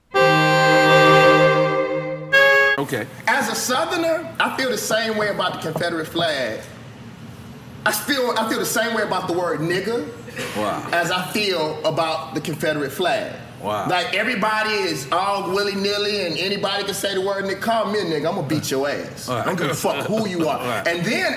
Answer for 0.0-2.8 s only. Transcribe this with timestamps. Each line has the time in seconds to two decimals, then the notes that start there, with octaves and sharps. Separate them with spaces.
0.15 D#3 G4 C5
2.33 G#4 C#5